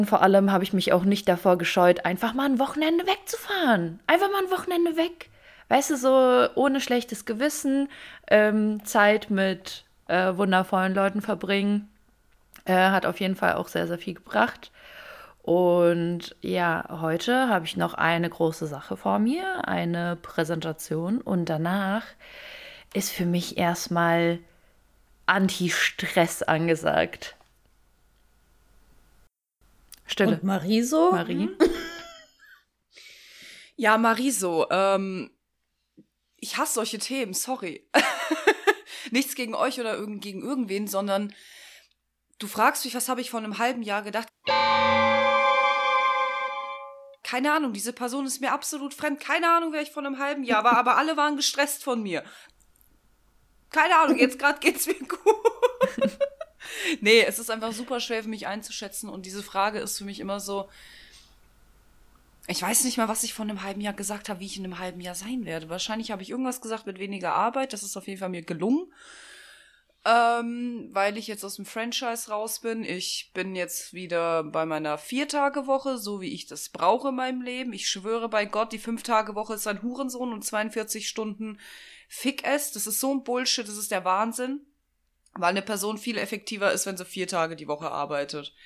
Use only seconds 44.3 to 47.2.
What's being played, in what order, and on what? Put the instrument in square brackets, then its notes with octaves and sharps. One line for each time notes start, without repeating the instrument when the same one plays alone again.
[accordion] C5 [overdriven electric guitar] C#5 A5 [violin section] G#5 C6 D6